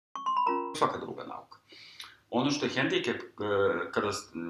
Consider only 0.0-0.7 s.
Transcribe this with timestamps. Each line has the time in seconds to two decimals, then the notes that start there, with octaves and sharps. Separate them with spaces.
0.15 C#6
0.26 C6
0.37 B5
0.46 C#4 F4 A#4 A#5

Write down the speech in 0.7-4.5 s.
svaka druga nauka. Ono što je hendikep e, kada